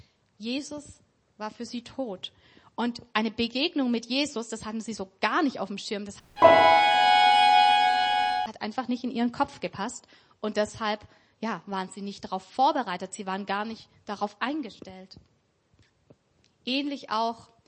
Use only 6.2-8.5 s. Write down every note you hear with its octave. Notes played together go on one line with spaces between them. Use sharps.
E5 F#5 G#5 B5